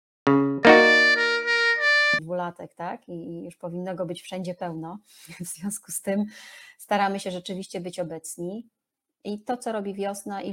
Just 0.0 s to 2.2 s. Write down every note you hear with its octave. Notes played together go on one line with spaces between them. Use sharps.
C#3
A#3 D#4 F#4 D5
A#4
A#4
D5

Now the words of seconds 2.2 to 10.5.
dwulatek, tak? I już powinno go być wszędzie pełno. W związku z tym staramy się rzeczywiście być obecni. I to, co robi wiosna i